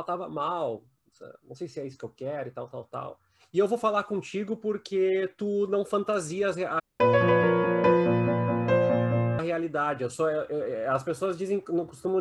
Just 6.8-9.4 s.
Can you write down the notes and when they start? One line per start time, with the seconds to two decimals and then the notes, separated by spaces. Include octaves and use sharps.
7.00 A#2 B4
7.13 C#5
7.21 F3
7.28 B4
7.42 F3 A#4
7.63 F3
7.84 F3 B4
8.06 A#2
8.27 A#2
8.48 A#2
8.68 F3 C5
8.90 A#2
9.11 A#2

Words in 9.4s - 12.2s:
realidade. Eu sou, eu, eu, as pessoas dizem, não costumam